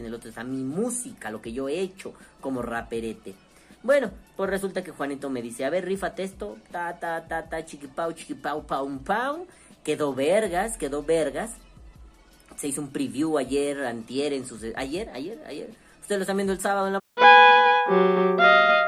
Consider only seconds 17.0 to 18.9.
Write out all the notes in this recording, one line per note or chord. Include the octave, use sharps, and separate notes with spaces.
B4 G#5
F#3 G4
D#5 F5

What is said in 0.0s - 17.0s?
y en el otro está mi música, lo que yo he hecho como raperete. Bueno, pues resulta que Juanito me dice, a ver, rífate esto, ta, ta, ta, ta, chiquipau, chiquipau, pau, pau. Quedó vergas, quedó vergas. Se hizo un preview ayer, antier, en sus... Ayer, ayer, ayer. Ustedes lo están viendo el sábado en la